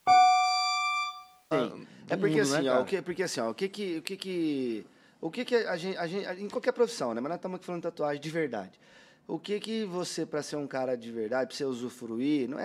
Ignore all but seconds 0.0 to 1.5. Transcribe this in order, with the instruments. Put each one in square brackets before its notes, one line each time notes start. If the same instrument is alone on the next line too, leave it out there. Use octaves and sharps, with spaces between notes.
[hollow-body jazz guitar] F#5 [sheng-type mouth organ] D6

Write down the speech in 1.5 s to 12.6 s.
Sim. É porque mundo, né, assim, ó, cara? o que, porque assim, ó, o que que, o que que, o que que a gente, a gente, em qualquer profissão, né? Mas nós estamos aqui falando de tatuagem de verdade. O que que você, para ser um cara de verdade, para você usufruir, não é